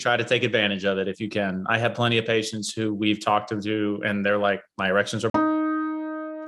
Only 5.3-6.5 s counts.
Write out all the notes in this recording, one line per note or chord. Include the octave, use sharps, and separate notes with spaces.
D#4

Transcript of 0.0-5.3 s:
Try to take advantage of it if you can. I have plenty of patients who we've talked to, and they're like, "My erections are